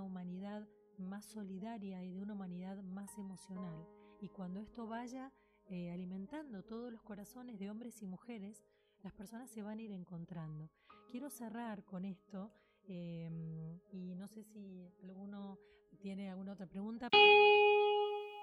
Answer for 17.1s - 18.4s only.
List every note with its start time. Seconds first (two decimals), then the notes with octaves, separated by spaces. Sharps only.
17.13 G#4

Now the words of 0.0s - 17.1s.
humanidad más solidaria y de una humanidad más emocional. Y cuando esto vaya eh, alimentando todos los corazones de hombres y mujeres, las personas se van a ir encontrando. Quiero cerrar con esto em, y no sé si alguno tiene alguna otra pregunta,